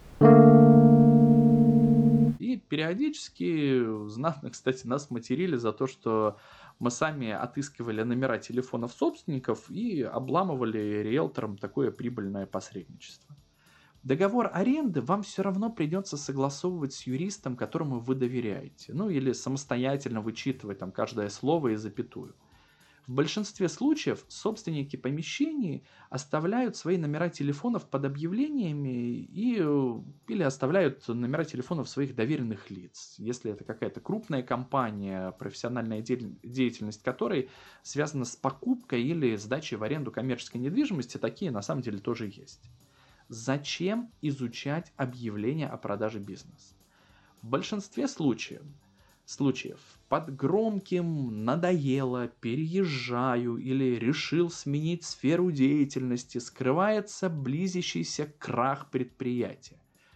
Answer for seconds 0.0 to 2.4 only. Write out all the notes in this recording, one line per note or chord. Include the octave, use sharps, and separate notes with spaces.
D3 A3 A#3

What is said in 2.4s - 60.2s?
И периодически, знатно, кстати, нас материли за то, что мы сами отыскивали номера телефонов собственников и обламывали риэлторам такое прибыльное посредничество. Договор аренды вам все равно придется согласовывать с юристом, которому вы доверяете. Ну или самостоятельно вычитывать там каждое слово и запятую. В большинстве случаев собственники помещений оставляют свои номера телефонов под объявлениями и, или оставляют номера телефонов своих доверенных лиц. Если это какая-то крупная компания, профессиональная деятельность которой связана с покупкой или сдачей в аренду коммерческой недвижимости, такие на самом деле тоже есть. Зачем изучать объявление о продаже бизнеса? В большинстве случаев, случаев под громким «надоело», «переезжаю» или «решил сменить сферу деятельности» скрывается близящийся крах предприятия.